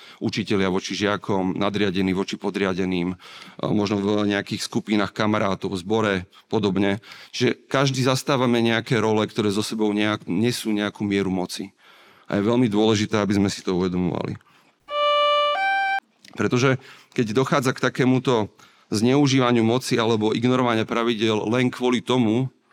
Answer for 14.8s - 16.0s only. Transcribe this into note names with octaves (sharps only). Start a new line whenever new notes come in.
D5
G5